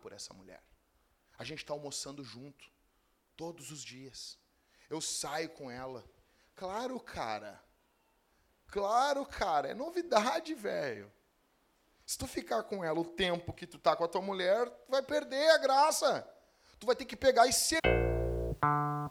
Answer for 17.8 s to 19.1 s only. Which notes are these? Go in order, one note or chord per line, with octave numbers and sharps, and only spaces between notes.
A#1 C5 F#5
D3